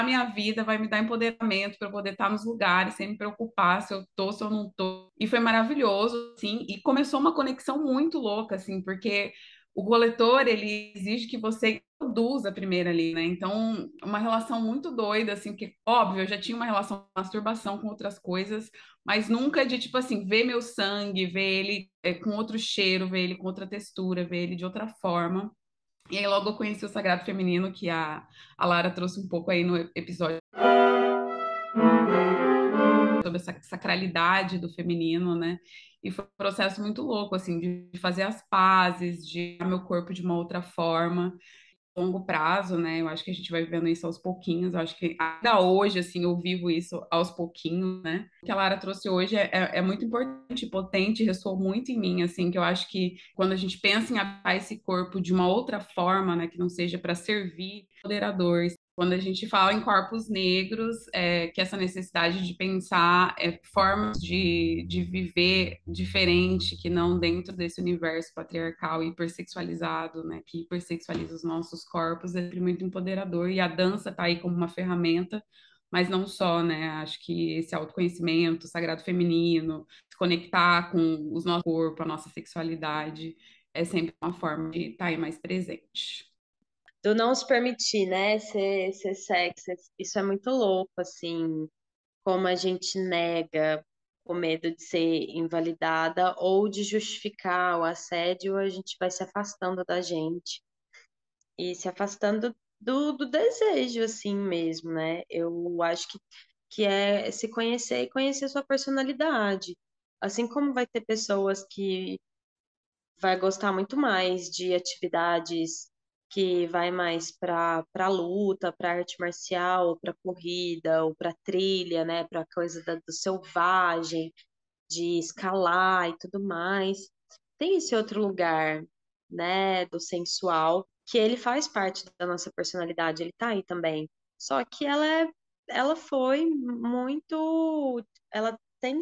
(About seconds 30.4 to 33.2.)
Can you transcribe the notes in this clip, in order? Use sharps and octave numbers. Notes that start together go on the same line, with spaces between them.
B3 G4 D#5 F5 F#5
E5
E3 A3 A#3
F3 F#3 G#4 E5
C4 G4 G#4
G#3 A3 D4 C5